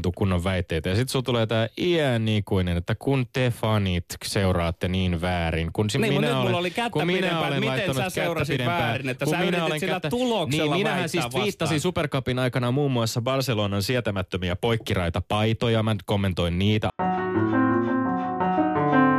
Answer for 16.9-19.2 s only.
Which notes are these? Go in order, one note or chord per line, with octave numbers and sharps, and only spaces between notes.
F#3
F#4
A2
C4
A#2
C4
F#3
F#4
F#3
D#4
D3
C4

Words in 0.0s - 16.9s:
tule kunnon väitteitä. Ja sitten sulla tulee tämä iänikuinen, että kun te fanit seuraatte niin väärin. Kun si- Niin, minä olen, oli kättä kun minä olen miten sä kättä seurasit väärin, että kun sä minä olen sillä tuloksella Niin, minähän siis viittasin Supercupin aikana muun muassa Barcelonan sietämättömiä poikkiraita paitoja. Mä kommentoin niitä.